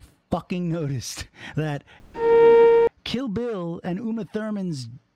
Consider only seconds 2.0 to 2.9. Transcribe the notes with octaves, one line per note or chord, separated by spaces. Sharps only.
A#4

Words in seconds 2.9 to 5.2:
Kill Bill and Uma Thurman's